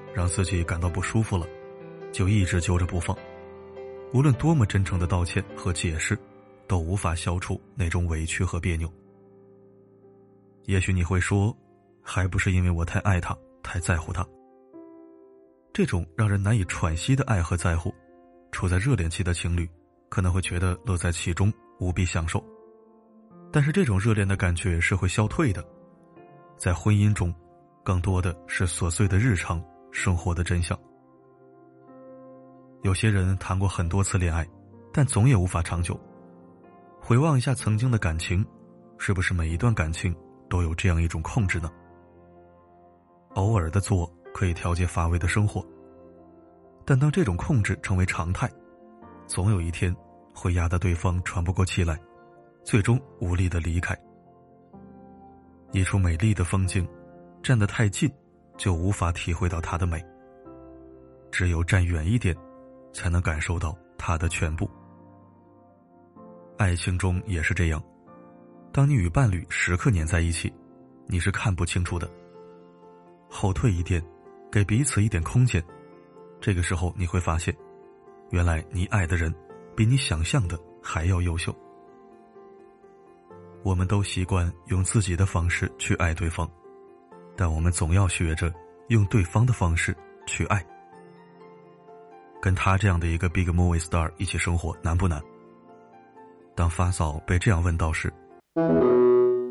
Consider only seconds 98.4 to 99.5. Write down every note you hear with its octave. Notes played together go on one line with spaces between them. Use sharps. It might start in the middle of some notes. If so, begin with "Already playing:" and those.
E3
E2
B2